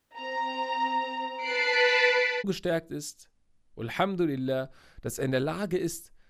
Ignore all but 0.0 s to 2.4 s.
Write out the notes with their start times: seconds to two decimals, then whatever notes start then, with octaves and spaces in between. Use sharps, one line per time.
0.18 C4 A#5
1.42 B4 A5 B5 F#6 C7 D7